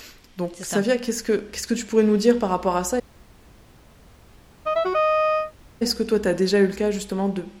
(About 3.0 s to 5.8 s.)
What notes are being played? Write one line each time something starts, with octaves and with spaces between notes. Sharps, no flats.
D#5
E5
F#4
D#5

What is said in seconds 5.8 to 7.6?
Est-ce que toi, tu as déjà eu le cas justement de,